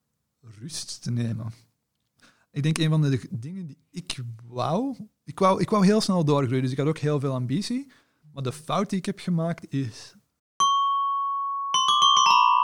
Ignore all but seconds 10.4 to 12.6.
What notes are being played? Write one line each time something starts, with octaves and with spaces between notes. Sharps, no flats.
C#6
C6
D6
C#6
C6
A#5
B5